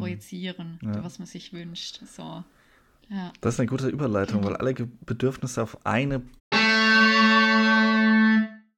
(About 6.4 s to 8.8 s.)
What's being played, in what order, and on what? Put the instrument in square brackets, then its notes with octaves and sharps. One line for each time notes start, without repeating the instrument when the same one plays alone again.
[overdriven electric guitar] A3 [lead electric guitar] C#5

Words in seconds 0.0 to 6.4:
projizieren, ja. was man sich wünscht. So. Ja. Das ist eine gute Überleitung, weil alle Bedürfnisse auf eine,